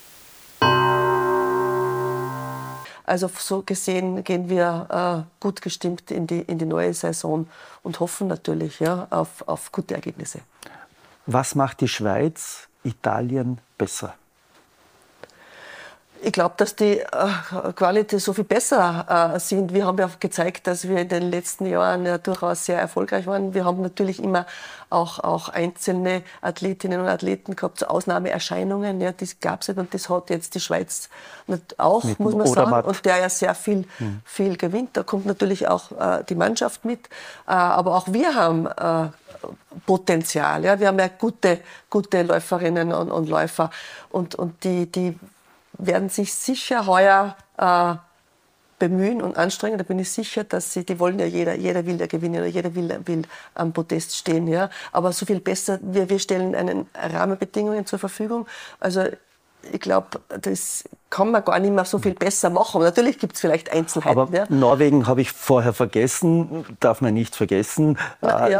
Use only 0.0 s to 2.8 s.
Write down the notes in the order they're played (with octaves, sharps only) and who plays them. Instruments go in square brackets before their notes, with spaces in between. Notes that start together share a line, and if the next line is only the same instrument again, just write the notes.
[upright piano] C2 [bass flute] F#4 [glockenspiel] A5 C6 G6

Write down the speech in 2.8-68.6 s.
Also so gesehen gehen wir äh, gut gestimmt in die, in die neue Saison und hoffen natürlich ja, auf, auf gute Ergebnisse. Was macht die Schweiz Italien besser? Ich glaube, dass die äh, Qualität so viel besser äh, sind. Wir haben ja gezeigt, dass wir in den letzten Jahren ja durchaus sehr erfolgreich waren. Wir haben natürlich immer auch, auch einzelne Athletinnen und Athleten gehabt, so Ausnahmeerscheinungen. Ja, das gab es und das hat jetzt die Schweiz auch, mit muss man sagen. Und der ja sehr viel, hm. viel gewinnt. Da kommt natürlich auch äh, die Mannschaft mit. Äh, aber auch wir haben äh, Potenzial. Ja? Wir haben ja gute, gute Läuferinnen und, und Läufer. Und, und die, die werden sich sicher heuer äh, bemühen und anstrengen. Da bin ich sicher, dass sie, die wollen ja jeder, jeder will ja gewinnen oder jeder will, will am Podest stehen, ja. Aber so viel besser, wir, wir stellen einen Rahmenbedingungen zur Verfügung. Also ich glaube, das kann man gar nicht mehr so viel besser machen. Natürlich gibt es vielleicht Einzelheiten. Aber ja. Norwegen habe ich vorher vergessen, darf man nicht vergessen, Na, ja.